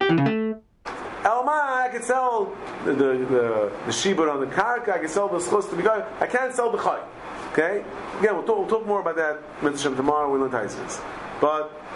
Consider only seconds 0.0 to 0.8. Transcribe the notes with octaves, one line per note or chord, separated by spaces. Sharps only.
G4
E3
C#3
A3